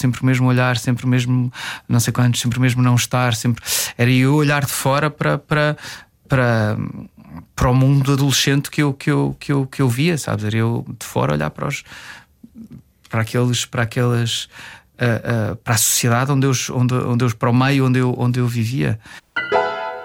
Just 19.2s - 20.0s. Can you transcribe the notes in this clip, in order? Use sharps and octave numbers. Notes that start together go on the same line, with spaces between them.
F6 F#6 B6
G#4 B4 E5 F#5 A5